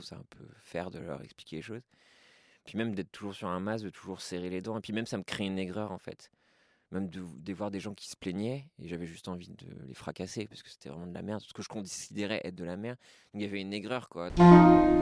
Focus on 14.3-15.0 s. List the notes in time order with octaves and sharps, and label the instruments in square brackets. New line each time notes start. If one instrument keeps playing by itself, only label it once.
[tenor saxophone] F3 [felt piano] F4
[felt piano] D#4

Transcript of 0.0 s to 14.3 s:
ça un peu faire de leur expliquer les choses. Puis même d'être toujours sur un masque, de toujours serrer les dents. Et puis même, ça me crée une aigreur en fait. Même de, de voir des gens qui se plaignaient, et j'avais juste envie de les fracasser, parce que c'était vraiment de la merde, ce que je considérais être de la merde. Donc il y avait une aigreur, quoi.